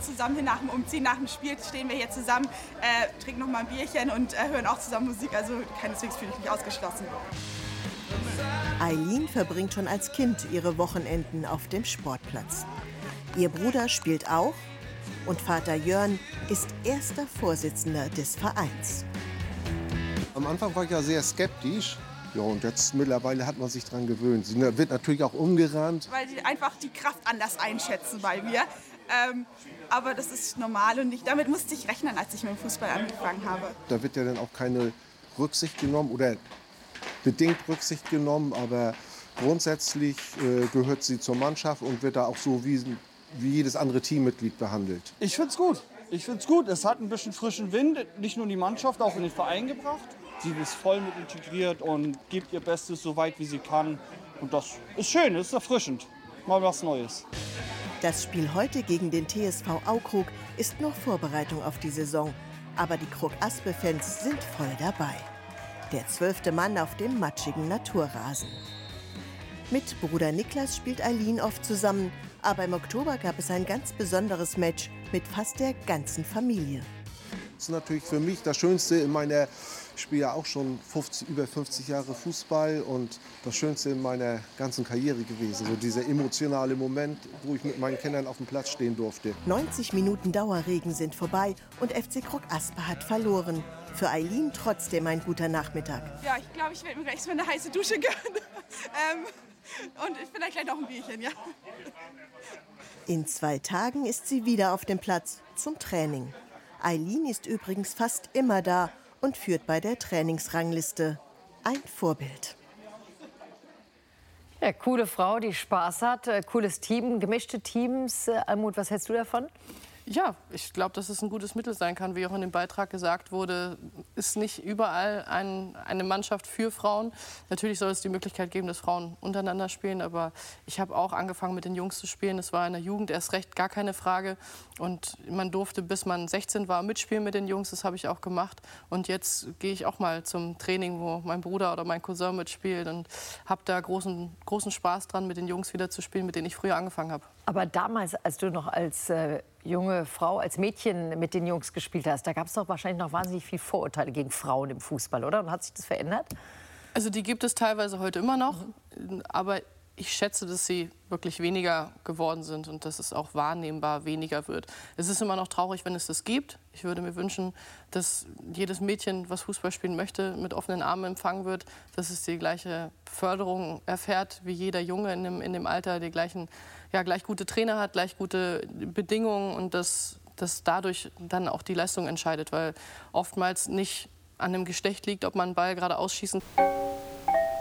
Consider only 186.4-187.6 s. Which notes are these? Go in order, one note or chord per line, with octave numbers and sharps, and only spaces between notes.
C#4 G4 C#5 G5
G5
E5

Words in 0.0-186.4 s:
zusammen, nach dem Umziehen, nach dem Spiel stehen wir hier zusammen, äh, trinken noch mal ein Bierchen und äh, hören auch zusammen Musik. Also keineswegs fühle ich mich ausgeschlossen. Eileen verbringt schon als Kind ihre Wochenenden auf dem Sportplatz. Ihr Bruder spielt auch und Vater Jörn ist erster Vorsitzender des Vereins. Am Anfang war ich ja sehr skeptisch, ja, und jetzt mittlerweile hat man sich daran gewöhnt. Sie wird natürlich auch umgerannt. Weil sie einfach die Kraft anders einschätzen bei mir. Ähm, aber das ist normal und ich, damit musste ich rechnen, als ich mit dem Fußball angefangen habe. Da wird ja dann auch keine Rücksicht genommen oder bedingt Rücksicht genommen, aber grundsätzlich äh, gehört sie zur Mannschaft und wird da auch so wie, wie jedes andere Teammitglied behandelt. Ich finde es gut. Ich finde es gut. Es hat ein bisschen frischen Wind, nicht nur in die Mannschaft, auch in den Verein gebracht. Sie ist voll mit integriert und gibt ihr Bestes so weit wie sie kann. Und das ist schön, das ist erfrischend. Mal was Neues. Das Spiel heute gegen den TSV Aukrug ist nur Vorbereitung auf die Saison. Aber die Krug-Aspe-Fans sind voll dabei. Der zwölfte Mann auf dem matschigen Naturrasen. Mit Bruder Niklas spielt Eileen oft zusammen, aber im Oktober gab es ein ganz besonderes Match mit fast der ganzen Familie. Das ist natürlich für mich das Schönste in meiner spiele ja auch schon 50, über 50 Jahre Fußball und das Schönste in meiner ganzen Karriere gewesen. So dieser emotionale Moment, wo ich mit meinen Kindern auf dem Platz stehen durfte. 90 Minuten Dauerregen sind vorbei und FC Krug Asper hat verloren. Für Eileen trotzdem ein guter Nachmittag. Ja, ich glaube, ich werde mir gleich so eine heiße Dusche gönnen. ähm, und vielleicht gleich noch ein Bierchen, ja. In zwei Tagen ist sie wieder auf dem Platz zum Training. Eileen ist übrigens fast immer da und führt bei der Trainingsrangliste. Ein Vorbild. Ja, coole Frau, die Spaß hat, äh, cooles Team, gemischte Teams. Äh, Almut, was hältst du davon? Ja, ich glaube, dass es ein gutes Mittel sein kann. Wie auch in dem Beitrag gesagt wurde, ist nicht überall ein, eine Mannschaft für Frauen. Natürlich soll es die Möglichkeit geben, dass Frauen untereinander spielen. Aber ich habe auch angefangen, mit den Jungs zu spielen. Das war in der Jugend erst recht gar keine Frage. Und man durfte, bis man 16 war, mitspielen mit den Jungs. Das habe ich auch gemacht. Und jetzt gehe ich auch mal zum Training, wo mein Bruder oder mein Cousin mitspielt. Und habe da großen, großen Spaß dran, mit den Jungs wieder zu spielen, mit denen ich früher angefangen habe. Aber damals, als du noch als äh junge Frau, als Mädchen mit den Jungs gespielt hast, da gab es doch wahrscheinlich noch wahnsinnig viel Vorurteile gegen Frauen im Fußball, oder? Und hat sich das verändert? Also die gibt es teilweise heute immer noch, aber ich schätze, dass sie wirklich weniger geworden sind und dass es auch wahrnehmbar weniger wird. Es ist immer noch traurig, wenn es das gibt. Ich würde mir wünschen, dass jedes Mädchen, was Fußball spielen möchte, mit offenen Armen empfangen wird, dass es die gleiche Förderung erfährt wie jeder Junge in dem, in dem Alter, die gleichen, ja, gleich gute Trainer hat, gleich gute Bedingungen und dass, dass dadurch dann auch die Leistung entscheidet, weil oftmals nicht an dem Geschlecht liegt, ob man einen Ball gerade ausschießen